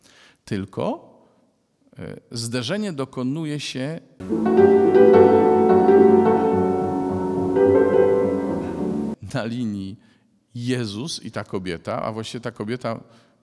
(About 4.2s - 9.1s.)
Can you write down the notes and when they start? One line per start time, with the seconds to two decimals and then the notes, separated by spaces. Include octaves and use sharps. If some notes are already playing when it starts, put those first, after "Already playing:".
Already playing: F#2
4.29 E3 A3
4.46 F#4
4.57 F#2 G4
4.85 E3 A3
4.95 G4 B4
5.13 F#2 F#4 A4
5.41 E3 A3
5.69 F#2 F#4
5.88 G4
5.97 E3 A3
6.25 F#1 F#4 A4
6.53 F#2 F#3
6.81 F#1
7.09 F#2 F#3
7.37 F#1
7.56 G4 B4
7.65 F#2 F#3
7.75 A4 C5
7.93 F#1 G4 B4
8.21 F#2 F#3
8.49 E2
8.77 D3 F#3 A3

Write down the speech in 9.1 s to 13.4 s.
na linii Jezus i ta kobieta, a właściwie ta kobieta